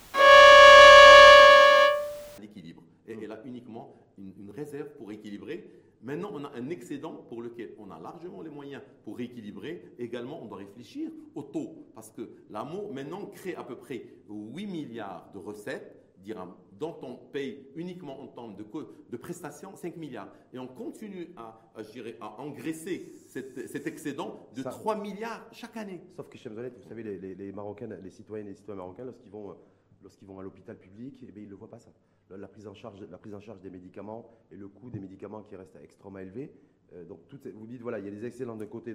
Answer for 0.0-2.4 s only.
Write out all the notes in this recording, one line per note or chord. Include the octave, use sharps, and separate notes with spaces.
C#5 D5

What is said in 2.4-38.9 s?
l'équilibre. Et elle a uniquement une réserve pour équilibrer. Maintenant, on a un excédent pour lequel on a largement les moyens pour rééquilibrer. Également, on doit réfléchir au taux, parce que l'AMO, maintenant, crée à peu près 8 milliards de recettes, dont on paye uniquement en termes de, de prestations 5 milliards. Et on continue à, à, engraisser cet, excédent de 3 milliards chaque année. Sauf que, chez vous savez, les, les, Marocains, les citoyennes et les citoyens marocains, lorsqu'ils vont lorsqu'ils vont à l'hôpital public, eh bien, ils ne le voient pas ça. La prise, en charge, la prise en charge des médicaments et le coût des médicaments qui reste extrêmement élevé. Euh, donc, vous dites, voilà, il y a des excellents d'un côté et